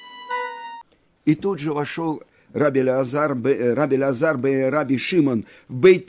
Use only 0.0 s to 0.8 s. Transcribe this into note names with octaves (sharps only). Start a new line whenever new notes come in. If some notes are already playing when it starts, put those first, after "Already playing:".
Already playing: B5
B4 A#5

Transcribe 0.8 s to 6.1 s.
И тут же вошел Раби Лазар, Раби Лазар Раби Шимон в Бейт